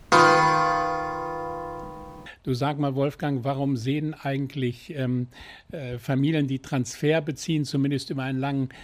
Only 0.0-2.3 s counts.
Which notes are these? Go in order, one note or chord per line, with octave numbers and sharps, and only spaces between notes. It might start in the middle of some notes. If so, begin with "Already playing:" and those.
D#3 F4 B4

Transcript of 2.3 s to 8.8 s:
du sag mal Wolfgang, warum sehen eigentlich ähm, äh, Familien, die Transfer beziehen, zumindest über einen langen